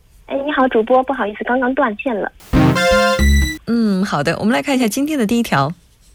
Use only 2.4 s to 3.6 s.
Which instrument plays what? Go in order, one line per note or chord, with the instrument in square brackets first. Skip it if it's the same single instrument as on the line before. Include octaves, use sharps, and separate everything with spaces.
[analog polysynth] F2 C3 D#3 [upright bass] F#3 D#4
[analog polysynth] C5 F5 A6
[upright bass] G#3
[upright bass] C#2 [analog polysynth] B6
[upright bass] D#4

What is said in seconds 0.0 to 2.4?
哎，你好，主播，不好意思，刚刚断线了。